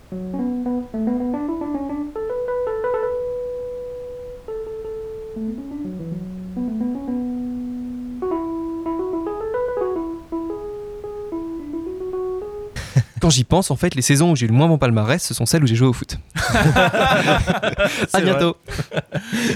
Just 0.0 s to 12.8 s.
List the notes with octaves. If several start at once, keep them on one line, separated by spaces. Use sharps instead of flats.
F#3
C#4
B3
B3
A3
B3
B3
D4
E4
D4
C#4
D4
A4
B4
B4
A4
B4
A4
B4
A4
A4
A4
A3
B3
C#4
D4
F#3
E3
F#3
B3
A3
B3
C#4
B3
F#4
E4
E4
F#4
E4
G#4
A4
B4
B4
G#4
F#4
E4
E4
G#4
G#4
E4
D4
E4
F#4
F#4
F#4
G#4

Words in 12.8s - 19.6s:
Quand j'y pense, en fait, les saisons où j'ai eu le moins bon palmarès, ce sont celles où j'ai joué au foot. à bientôt.